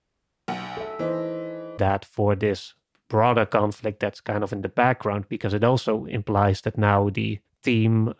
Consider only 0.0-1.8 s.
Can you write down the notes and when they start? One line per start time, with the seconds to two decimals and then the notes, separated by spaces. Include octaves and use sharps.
0.48 B1 F#5
0.77 A4 E5
0.99 E3 D#4 C5 D#5